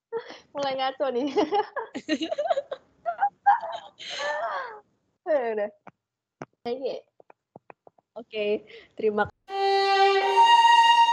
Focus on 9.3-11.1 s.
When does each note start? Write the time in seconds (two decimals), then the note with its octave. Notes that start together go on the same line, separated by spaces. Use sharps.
9.52 G4
10.25 A#5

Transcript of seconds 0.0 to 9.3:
mulai ngaco nih. Udah. Udah oke Oke, terima